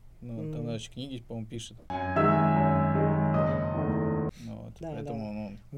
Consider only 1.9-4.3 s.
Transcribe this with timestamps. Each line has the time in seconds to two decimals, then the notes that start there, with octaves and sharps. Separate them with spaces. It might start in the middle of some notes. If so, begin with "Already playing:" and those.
Already playing: F#2 G#5 G#6
2.16 D#3 G#3 E5 E6
2.56 F#2
2.95 D#3 G#3
3.34 F#1 D#5 D#6
3.73 E2 D#3 A3